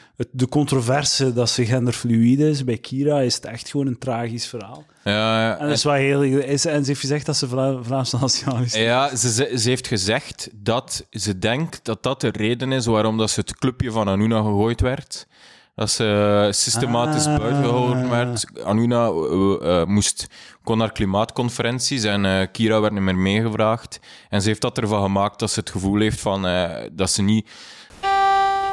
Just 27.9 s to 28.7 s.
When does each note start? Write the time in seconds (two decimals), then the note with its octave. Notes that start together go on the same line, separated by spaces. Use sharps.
28.03 G4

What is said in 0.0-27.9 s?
het, de controverse dat ze genderfluïde is. Bij Kira is het echt gewoon een tragisch verhaal. ja, ja. En, dat is wat heel, is, en ze heeft gezegd dat ze Vla Vlaamse nationalist is. Ja, ze, ze, heeft gezegd dat ze denkt dat dat de reden is waarom dat ze het clubje van Anuna gegooid werd. Dat ze systematisch Ah. buiten gehouden werd. Anuna eh, eh, moest, kon naar klimaatconferenties en eh, Kira werd niet meer meegevraagd. En ze heeft dat ervan gemaakt dat ze het gevoel heeft van, dat ze niet